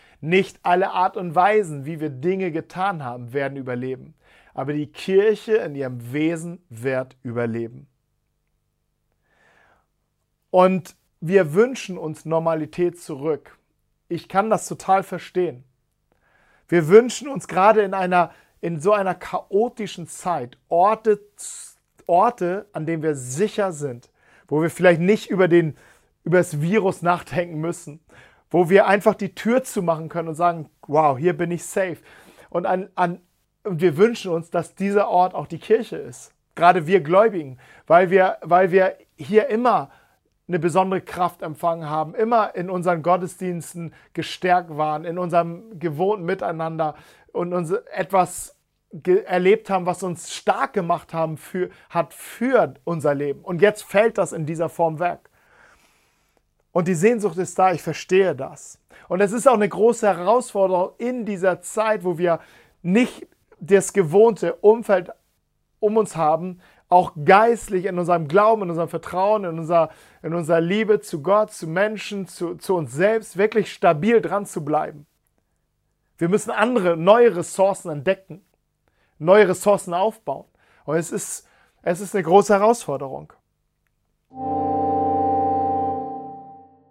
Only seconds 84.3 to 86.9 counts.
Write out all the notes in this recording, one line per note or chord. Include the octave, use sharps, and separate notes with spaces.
F#2 D3 C4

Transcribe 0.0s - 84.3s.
Nicht alle Art und Weisen, wie wir Dinge getan haben, werden überleben. Aber die Kirche in ihrem Wesen wird überleben. Und wir wünschen uns Normalität zurück. Ich kann das total verstehen. Wir wünschen uns gerade in einer in so einer chaotischen Zeit Orte, Orte, an denen wir sicher sind, wo wir vielleicht nicht über, den, über das Virus nachdenken müssen, wo wir einfach die Tür zumachen können und sagen, wow, hier bin ich safe. Und, an, an, und wir wünschen uns, dass dieser Ort auch die Kirche ist. Gerade wir Gläubigen, weil wir, weil wir hier immer eine besondere Kraft empfangen haben, immer in unseren Gottesdiensten gestärkt waren, in unserem gewohnten Miteinander und uns etwas erlebt haben, was uns stark gemacht haben für, hat für unser Leben. Und jetzt fällt das in dieser Form weg. Und die Sehnsucht ist da, ich verstehe das. Und es ist auch eine große Herausforderung in dieser Zeit, wo wir nicht das gewohnte Umfeld um uns haben, auch geistlich in unserem Glauben, in unserem Vertrauen, in unserer, in unserer Liebe zu Gott, zu Menschen, zu, zu uns selbst, wirklich stabil dran zu bleiben. Wir müssen andere, neue Ressourcen entdecken, neue Ressourcen aufbauen. Und es ist, es ist eine große Herausforderung.